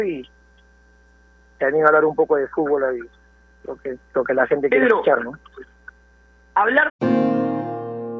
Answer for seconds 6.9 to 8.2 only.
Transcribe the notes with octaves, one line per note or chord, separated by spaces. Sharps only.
A#2 D#3 C4 F4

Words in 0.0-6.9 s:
y también hablar un poco de fútbol ahí, lo que, lo que la gente quiere escuchar, ¿no? Hablar